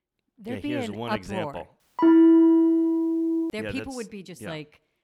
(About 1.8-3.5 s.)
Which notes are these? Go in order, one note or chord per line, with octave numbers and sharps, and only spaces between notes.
E4 B5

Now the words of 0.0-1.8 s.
there'd Yeah, be an one uproar. example.